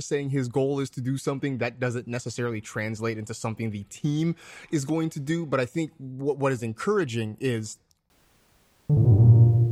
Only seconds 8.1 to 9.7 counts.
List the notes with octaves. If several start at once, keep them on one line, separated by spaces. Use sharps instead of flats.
D3
A2
B2
G2
A#2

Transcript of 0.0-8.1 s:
is saying his goal is to do something, that doesn't necessarily translate into something the team is going to do. But I think what, what is encouraging is